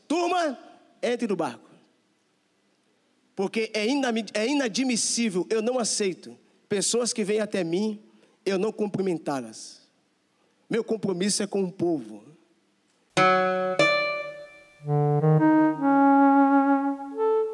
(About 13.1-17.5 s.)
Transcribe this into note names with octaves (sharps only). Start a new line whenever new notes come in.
F#3
D5
D3
D#3
D#4
C#4
A4